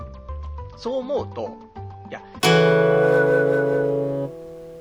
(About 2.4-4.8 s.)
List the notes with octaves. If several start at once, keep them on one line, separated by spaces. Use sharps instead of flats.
C#3 E3 F#4 A4 B4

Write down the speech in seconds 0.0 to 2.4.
そう思うと、いや、